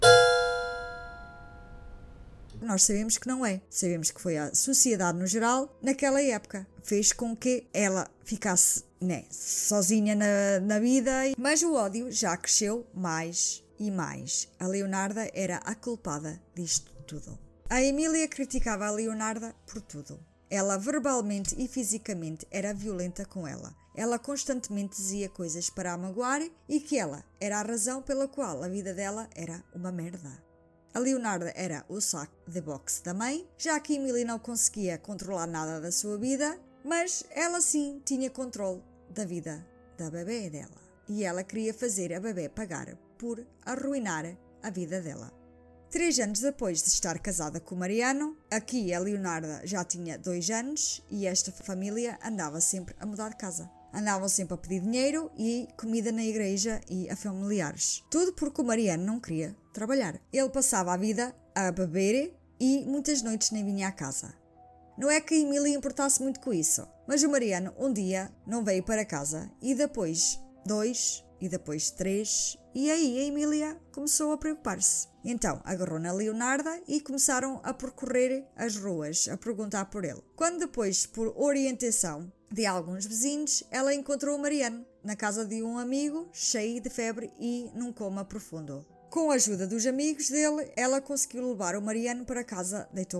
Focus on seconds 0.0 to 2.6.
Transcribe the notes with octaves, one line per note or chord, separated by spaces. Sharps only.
B4 F5 G#5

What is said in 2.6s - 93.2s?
nós sabemos que não é. Sabemos que foi a sociedade no geral, naquela época, fez com que ela ficasse né, sozinha na, na vida. Mas o ódio já cresceu mais e mais. A Leonarda era a culpada disto tudo. A Emília criticava a Leonarda por tudo. Ela verbalmente e fisicamente era violenta com ela. Ela constantemente dizia coisas para a magoar e que ela era a razão pela qual a vida dela era uma merda. A Leonarda era o saco de boxe da mãe, já que Emily não conseguia controlar nada da sua vida, mas ela sim tinha controle da vida da bebê dela. E ela queria fazer a bebê pagar por arruinar a vida dela. Três anos depois de estar casada com Mariano, aqui a Leonarda já tinha dois anos e esta família andava sempre a mudar de casa. Andavam sempre a pedir dinheiro e comida na igreja e a familiares. Tudo porque o Mariano não queria trabalhar. Ele passava a vida a beber e muitas noites nem vinha à casa. Não é que Emília importasse muito com isso, mas o Mariano um dia não veio para casa e depois dois e depois três e aí a Emília começou a preocupar-se. Então agarrou na Leonarda e começaram a percorrer as ruas a perguntar por ele. Quando depois, por orientação de alguns vizinhos, ela encontrou o Mariano na casa de um amigo, cheio de febre e num coma profundo. Com a ajuda dos amigos dele, ela conseguiu levar o Mariano para casa, deitou